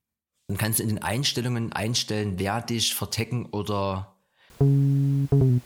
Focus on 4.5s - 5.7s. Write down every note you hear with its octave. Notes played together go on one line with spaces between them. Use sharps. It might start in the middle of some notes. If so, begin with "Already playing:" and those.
C#3
C#3
C3
B2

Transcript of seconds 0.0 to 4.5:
dann kannst du in den Einstellungen einstellen, wer dich vertecken oder